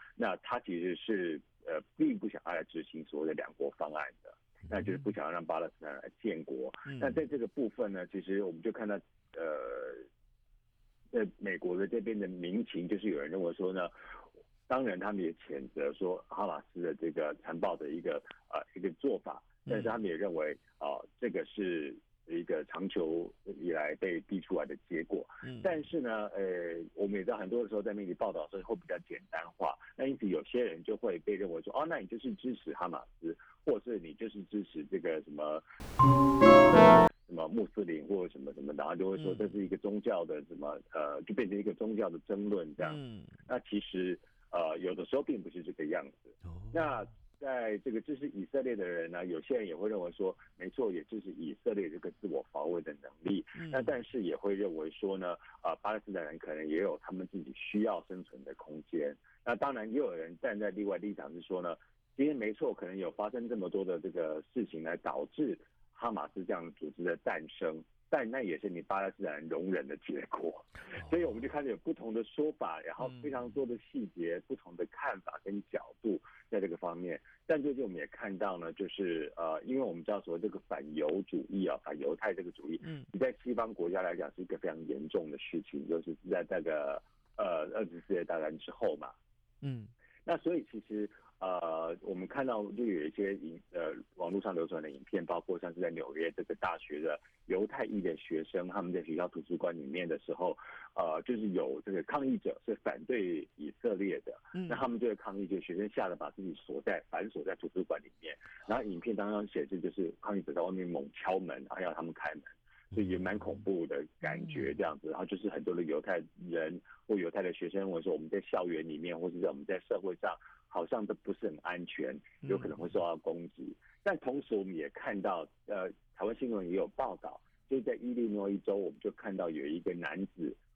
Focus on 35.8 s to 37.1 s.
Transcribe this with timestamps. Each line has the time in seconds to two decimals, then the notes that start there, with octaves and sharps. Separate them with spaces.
35.99 C3 C#4 C6
36.42 A3 D#4 F4 F#4 C#5 E6
36.73 F3 A3 B3 A#4 B4